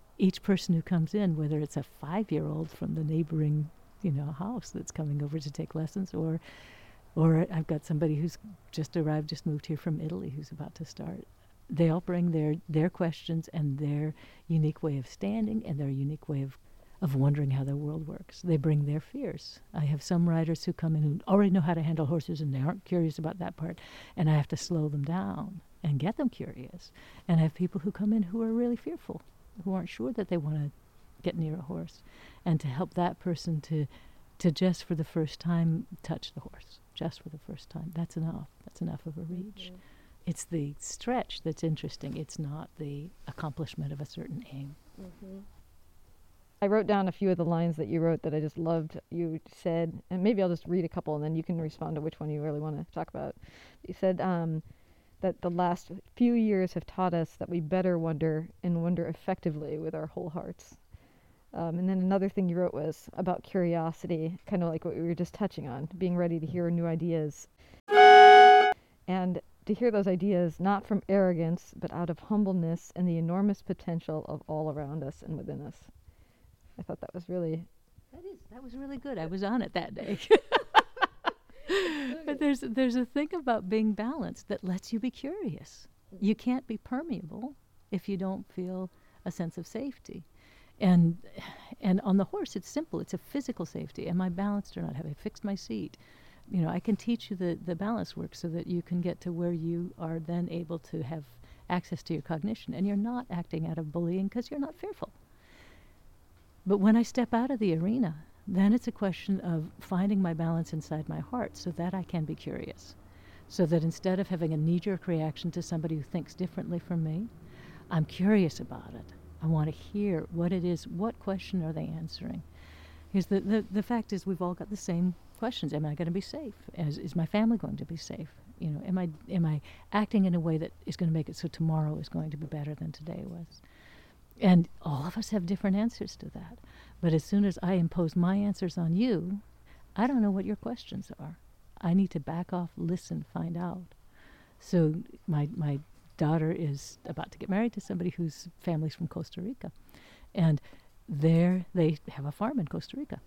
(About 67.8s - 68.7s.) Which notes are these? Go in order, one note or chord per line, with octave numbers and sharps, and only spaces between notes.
G#4 F#5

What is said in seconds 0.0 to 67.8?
each person who comes in, whether it's a five year old from the neighboring, you know, house that's coming over to take lessons, or or I've got somebody who's just arrived, just moved here from Italy, who's about to start. They all bring their, their questions and their unique way of standing and their unique way of of wondering how the world works. They bring their fears. I have some riders who come in who already know how to handle horses and they aren't curious about that part, and I have to slow them down and get them curious. And I have people who come in who are really fearful, who aren't sure that they want to get near a horse, and to help that person to to just for the first time touch the horse, just for the first time. That's enough. That's enough of a reach. Mm-hmm. It's the stretch that's interesting. It's not the accomplishment of a certain aim. Mm-hmm. I wrote down a few of the lines that you wrote that I just loved. You said, and maybe I'll just read a couple and then you can respond to which one you really want to talk about. You said um, that the last few years have taught us that we better wonder and wonder effectively with our whole hearts. Um, and then another thing you wrote was about curiosity, kind of like what we were just touching on, being ready to hear new ideas.